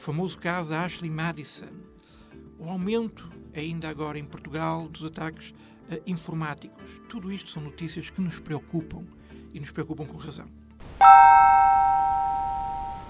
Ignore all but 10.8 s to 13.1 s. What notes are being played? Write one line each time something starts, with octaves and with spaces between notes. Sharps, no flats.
G5 A#5 E6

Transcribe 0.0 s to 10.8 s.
famoso caso da Ashley Madison. O aumento, ainda agora em Portugal, dos ataques uh, informáticos. Tudo isto são notícias que nos preocupam e nos preocupam com razão.